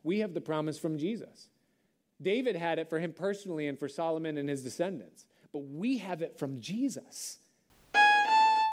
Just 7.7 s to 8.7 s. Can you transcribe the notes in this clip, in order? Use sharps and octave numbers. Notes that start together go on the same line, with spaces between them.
G#5
A5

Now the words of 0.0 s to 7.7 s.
We have the promise from Jesus. David had it for him personally and for Solomon and his descendants. But we have it from Jesus.